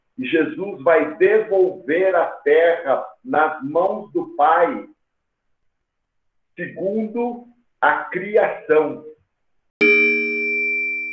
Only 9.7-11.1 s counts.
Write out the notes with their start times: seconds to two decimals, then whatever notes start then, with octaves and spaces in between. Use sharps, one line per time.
9.81 A#3 D#4 G#4 D7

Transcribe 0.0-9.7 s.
e Jesus vai devolver a terra nas mãos do Pai, segundo a criação.